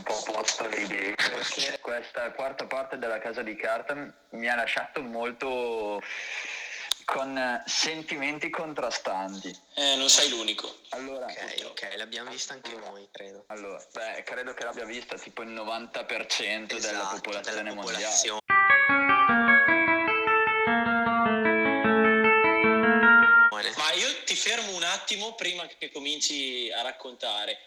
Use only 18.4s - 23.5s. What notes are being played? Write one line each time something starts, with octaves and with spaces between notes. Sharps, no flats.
G4
C#5
C#4
G4
A#3
C#5
E4
E4
A4
A4
A4
A#3
A#3
A#3
A3
E4
C#4
A3
A4
A4
E4
A3
A#3
A#4
A#4